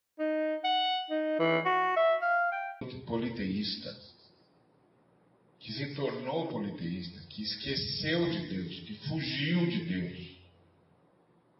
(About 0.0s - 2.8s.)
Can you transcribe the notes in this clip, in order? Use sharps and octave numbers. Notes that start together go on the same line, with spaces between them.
D#4
F#5
D#4
E3
F#4
E5
F5
G5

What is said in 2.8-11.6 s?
politeísta que se tornou politeísta, que esqueceu de Deus, que fugiu de Deus,